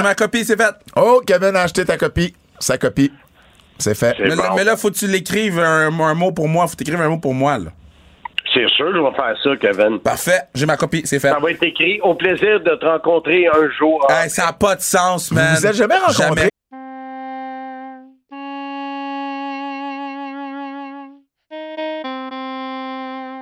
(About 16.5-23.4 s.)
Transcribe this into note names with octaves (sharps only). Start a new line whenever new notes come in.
C4
C#4
D#4
D#4
C4
C4